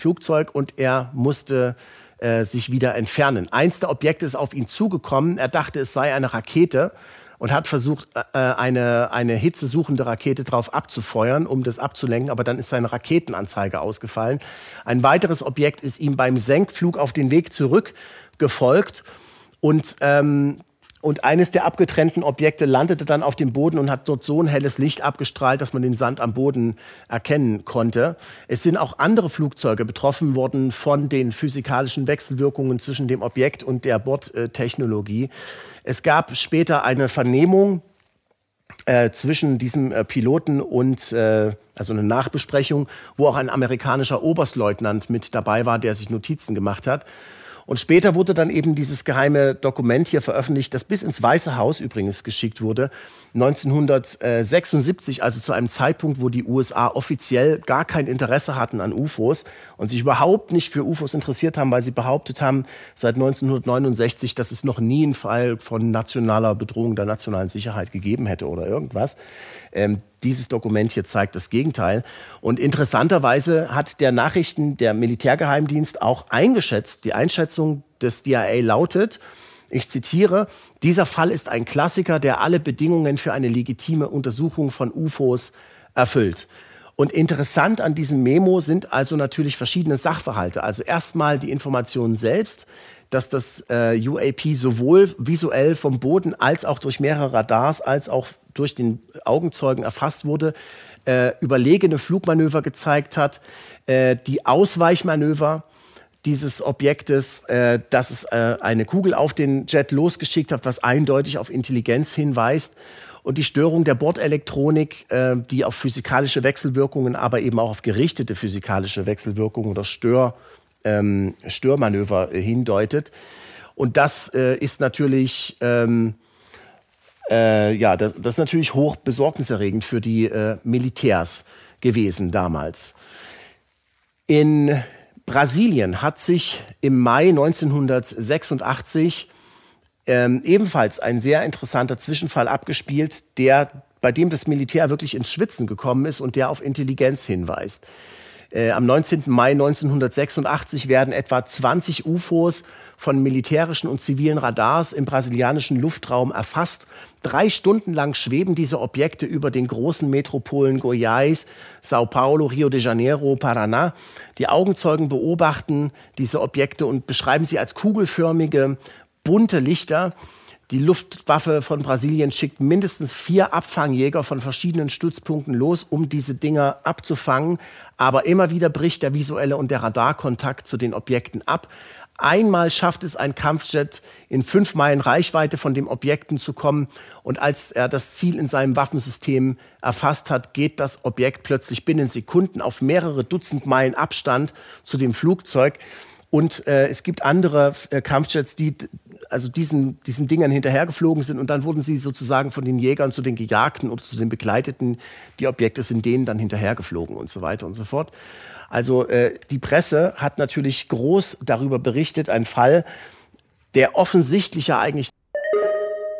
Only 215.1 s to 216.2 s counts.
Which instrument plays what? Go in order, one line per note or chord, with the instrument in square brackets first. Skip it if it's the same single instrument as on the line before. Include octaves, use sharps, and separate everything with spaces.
[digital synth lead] D5
D#5
G#4
D#5